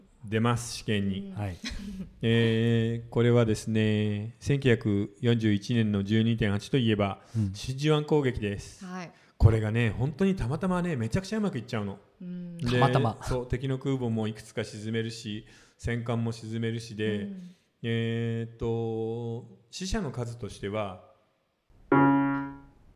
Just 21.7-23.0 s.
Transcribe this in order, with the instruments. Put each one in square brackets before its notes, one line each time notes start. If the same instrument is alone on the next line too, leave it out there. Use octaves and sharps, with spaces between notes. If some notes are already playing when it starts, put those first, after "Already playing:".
[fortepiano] C#3